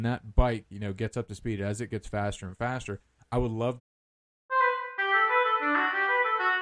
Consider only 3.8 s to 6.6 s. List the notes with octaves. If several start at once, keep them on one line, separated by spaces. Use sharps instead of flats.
C5
B4
G4
A4
B4
A4
D4
F#4
G4
B4
A4
F#4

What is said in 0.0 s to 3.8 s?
that bike you know gets up to speed as it gets faster and faster. I would love